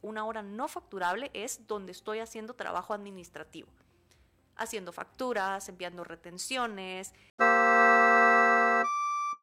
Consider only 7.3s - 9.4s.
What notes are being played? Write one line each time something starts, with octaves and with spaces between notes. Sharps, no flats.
A#3 G4 C5 E6
D6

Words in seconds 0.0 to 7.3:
Una hora no facturable es donde estoy haciendo trabajo administrativo. Haciendo facturas, enviando retenciones,